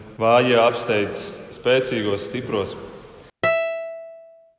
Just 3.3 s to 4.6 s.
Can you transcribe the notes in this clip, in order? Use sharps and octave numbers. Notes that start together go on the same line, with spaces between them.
E5